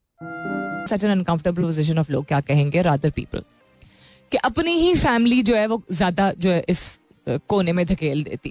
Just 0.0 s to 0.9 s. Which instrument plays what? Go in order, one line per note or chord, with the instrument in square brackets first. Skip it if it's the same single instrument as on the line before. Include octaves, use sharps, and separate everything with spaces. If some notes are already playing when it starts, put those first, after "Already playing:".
[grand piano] E3 [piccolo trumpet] F5
[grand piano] G3 D4
E3